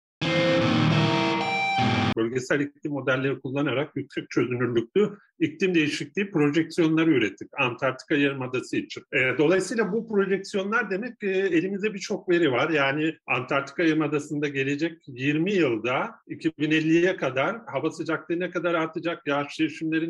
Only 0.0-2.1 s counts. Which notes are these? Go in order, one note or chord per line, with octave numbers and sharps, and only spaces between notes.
E3 C4
A#2 D#3
E4 A#4
G5
G#2 B2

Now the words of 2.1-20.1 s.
Bölgesel iklim modelleri kullanarak yüksek çözünürlüklü iklim değişikliği projeksiyonları ürettik Antarktika Yarımadası için. E, dolayısıyla bu projeksiyonlar demek ki elimizde birçok veri var. Yani Antarktika Yarımadası'nda gelecek 20 yılda 2050'ye kadar hava sıcaklığı ne kadar artacak, yağış değişimleri